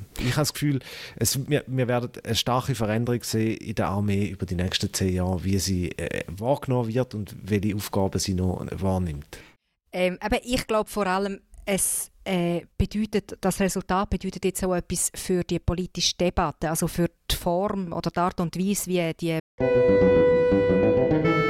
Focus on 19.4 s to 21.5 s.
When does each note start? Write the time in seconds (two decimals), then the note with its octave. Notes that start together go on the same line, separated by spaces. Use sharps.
19.60 C3 B4
19.75 B2
19.88 G2
20.01 F#2
20.15 E2
20.52 G2
20.69 F#2
20.83 A2
20.97 C3
21.11 D#3
21.24 E3 A4